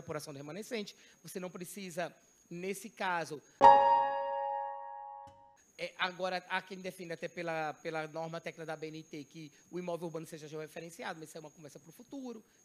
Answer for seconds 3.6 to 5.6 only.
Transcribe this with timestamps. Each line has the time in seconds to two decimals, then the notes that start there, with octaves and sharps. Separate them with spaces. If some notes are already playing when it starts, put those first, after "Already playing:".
3.61 C#5 G#5 A#5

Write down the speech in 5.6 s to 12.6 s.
é, agora há quem defenda até pela, pela norma técnica da BNT que o imóvel urbano seja referenciado, mas isso é uma conversa para o futuro.